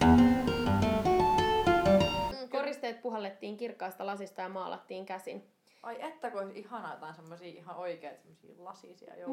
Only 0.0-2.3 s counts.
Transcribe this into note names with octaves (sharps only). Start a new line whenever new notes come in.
E2
C4
A#4
G2
A3
F#4
A5
A4
F4
G3
A#5